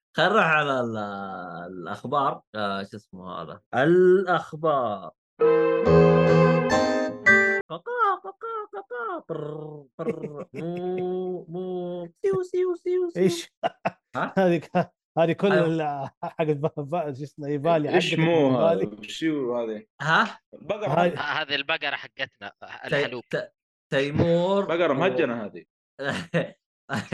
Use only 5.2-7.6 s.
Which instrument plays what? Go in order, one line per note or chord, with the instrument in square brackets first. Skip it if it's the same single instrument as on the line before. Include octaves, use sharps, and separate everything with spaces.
[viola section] E3 C5 [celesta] A#4
[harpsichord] E2 [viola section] B3 G#4 C5
[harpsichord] E3
C4 D#4 A5
[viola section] A3 G4 [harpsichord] D5 [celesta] G6 B6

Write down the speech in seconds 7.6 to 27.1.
ققا ققا مو مو سيو سيو سيو إيش ها؟ هذه كل ب- شو اسمه يبالي إيش مو شو هذه ها آه، هذه البقره حقتنا الحلوب تيمور بقره مهجنه هذه